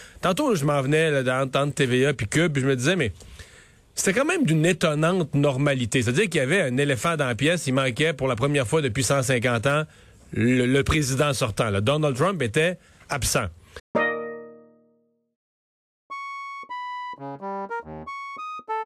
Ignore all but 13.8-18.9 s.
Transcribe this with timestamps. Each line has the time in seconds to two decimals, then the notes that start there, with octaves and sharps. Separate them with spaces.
13.95 A#3 A#4 D5 D#5
16.11 C#6
16.70 B5
17.19 C#3
17.41 G3
17.70 A#4
17.84 D#2
18.07 C#6
18.38 D#6
18.69 A4